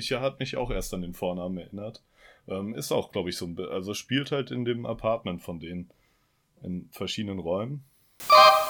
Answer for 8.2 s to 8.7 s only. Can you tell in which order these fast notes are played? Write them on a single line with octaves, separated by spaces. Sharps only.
D6 D#5 C6 G5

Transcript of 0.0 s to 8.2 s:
ich hat mich auch erst an den Vornamen erinnert. Ähm, ist auch, glaube ich, so ein. Also spielt halt in dem Apartment von denen. In verschiedenen Räumen.